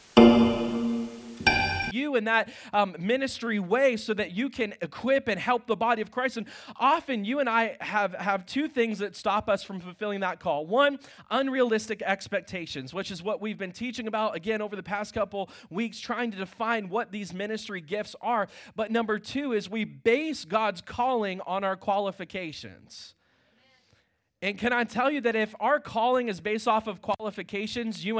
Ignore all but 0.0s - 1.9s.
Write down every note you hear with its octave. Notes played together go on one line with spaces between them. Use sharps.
A#2
G5